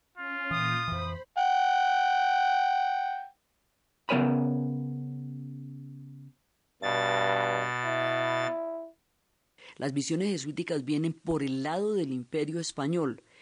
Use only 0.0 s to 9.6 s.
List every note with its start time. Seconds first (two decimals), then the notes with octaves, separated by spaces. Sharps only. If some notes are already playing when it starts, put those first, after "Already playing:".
0.17 C#4 F4
0.51 A#2 E3 D#6 G6 A#6
0.88 F2 E3 C5 B5
1.38 F#5 G5
4.09 C#3 B3 A#4 C#5 G#5 B5
6.82 G2 B2 A6
7.85 E4